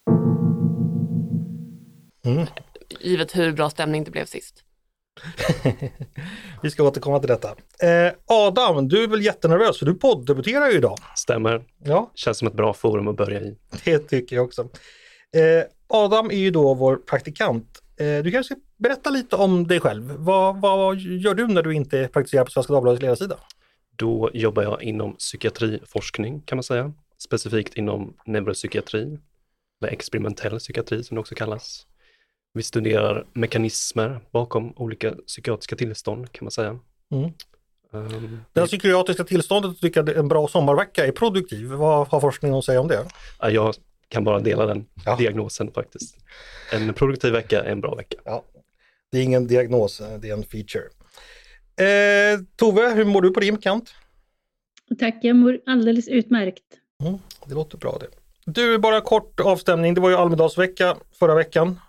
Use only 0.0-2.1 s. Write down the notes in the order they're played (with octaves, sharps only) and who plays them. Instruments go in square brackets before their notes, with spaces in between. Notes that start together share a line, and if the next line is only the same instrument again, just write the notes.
[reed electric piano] A2 C#3 E3 F3 A3 A#3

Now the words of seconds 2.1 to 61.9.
Mm. Givet hur bra stämning det blev sist. Vi ska återkomma till detta. Eh, Adam, du är väl jättenervös för du podddebuterar ju idag. Stämmer. Ja. Känns som ett bra forum att börja i. Det tycker jag också. Eh, Adam är ju då vår praktikant. Eh, du kanske ska berätta lite om dig själv. Vad, vad gör du när du inte praktiserar på Svenska Dagbladets ledarsida? Då jobbar jag inom psykiatriforskning kan man säga specifikt inom neuropsykiatri, eller experimentell psykiatri som det också kallas. Vi studerar mekanismer bakom olika psykiatriska tillstånd kan man säga. Mm. Um, det psykiatriska tillståndet tycker jag en bra sommarvecka är produktiv. Vad har forskningen att säga om det? Jag kan bara dela den ja. diagnosen faktiskt. En produktiv vecka är en bra vecka. Ja. Det är ingen diagnos, det är en feature. Eh, Tove, hur mår du på din kant? Tack, jag mår alldeles utmärkt. Mm, det låter bra det. Du, bara kort avstämning. Det var ju Almedalsvecka förra veckan.